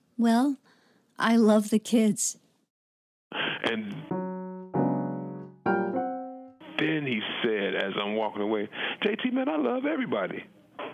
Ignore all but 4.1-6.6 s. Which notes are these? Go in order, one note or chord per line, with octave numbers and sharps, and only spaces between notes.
F#3
C#3 F#3 G#3 B3 D4
A#2 F#3 G3 G5 F6
C4 F#5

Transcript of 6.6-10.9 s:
then he said, as I'm walking away, JT, man, I love everybody.